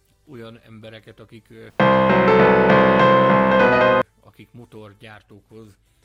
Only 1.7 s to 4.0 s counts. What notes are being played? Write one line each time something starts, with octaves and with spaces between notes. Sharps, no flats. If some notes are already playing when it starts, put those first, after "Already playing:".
C2 C5
F#3 C5
A4
C2 B4
C2 C5
C2 C5
C2
C5
B2 B4
D#5
C5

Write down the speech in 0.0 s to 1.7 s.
olyan embereket, akik,